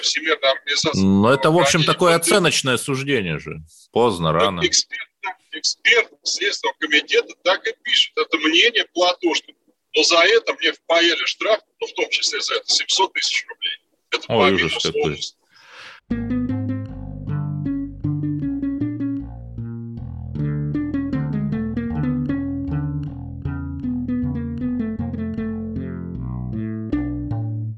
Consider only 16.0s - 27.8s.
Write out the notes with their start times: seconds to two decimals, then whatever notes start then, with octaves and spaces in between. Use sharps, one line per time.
16.10 G#1 A#3
16.30 B3
16.49 G#2 C4
16.69 C4
16.89 G1
17.27 G2 D3
17.65 G1 C#4
18.04 G2 D3 D4
18.23 D4
18.42 A#1 C#4
18.62 C#4
18.80 A#2 D4
19.00 C#4
19.20 A#1
19.58 A#2
19.97 E1
20.35 D2 D3
20.74 E1 D4
20.94 C#4
21.13 D2 D3 C4
21.33 G#3
21.52 E1 A3
21.77 A#3
21.90 D#2 D3
22.03 B3
22.29 E1 C#4
22.67 D#2 D3
23.06 E1
23.45 E2 C#3
23.83 E1 B3
24.08 B3
24.22 E2 C#3
24.35 A#3
24.61 F1 B3
24.79 A3
24.99 F2 C3 A#3
25.13 A#3
25.18 A3
25.37 F1 A3
25.76 F2 C3
26.15 B1
26.53 A2
26.92 B1 D4
27.31 A2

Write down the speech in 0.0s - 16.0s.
Всемирной организации. Но это, в общем, такое пандемии. оценочное суждение же. Поздно, рано. Эксперт, эксперт Следственного комитета так и пишет. Это мнение Платошкина. Но за это мне впаяли штраф, ну, в том числе за это, 700 тысяч рублей. Это Ой, ужас какой.